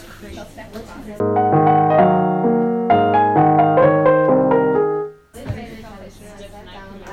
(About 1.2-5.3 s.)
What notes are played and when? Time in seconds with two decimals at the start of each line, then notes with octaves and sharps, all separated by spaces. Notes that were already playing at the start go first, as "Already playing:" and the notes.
Already playing: G#2 A#3
1.36 F#5
1.52 D#3
1.67 F#5
1.90 D#5
1.98 F#3 F5
2.44 A#3
2.90 G#2 F5
3.14 G#5
3.36 D#3 F#5
3.59 F5
3.77 C5
3.82 D#3 C#5
4.06 C5
4.28 C2 C5
4.51 A#4
4.75 G#4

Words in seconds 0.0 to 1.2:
out